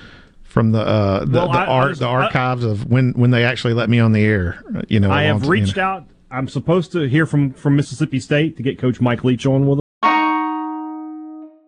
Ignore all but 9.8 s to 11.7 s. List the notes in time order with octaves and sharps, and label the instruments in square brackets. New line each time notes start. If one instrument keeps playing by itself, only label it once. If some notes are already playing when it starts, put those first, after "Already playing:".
[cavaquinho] D#4 F#5 A#5 C#6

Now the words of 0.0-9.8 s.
from the uh, the, Well, the, I- I the I- archives of when when they actually let me on the air. You know, I have long- reached you know. out. I'm supposed to hear from, from Mississippi State to get Coach Mike Leach on with